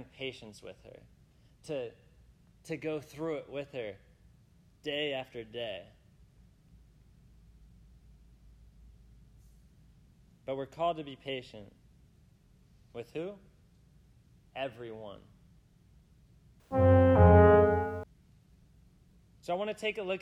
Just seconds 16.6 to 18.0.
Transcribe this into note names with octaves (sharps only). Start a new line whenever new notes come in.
F#2 C4
F2 G#3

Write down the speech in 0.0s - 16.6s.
patience with her to to go through it with her day after day. But we're called to be patient. With who? Everyone.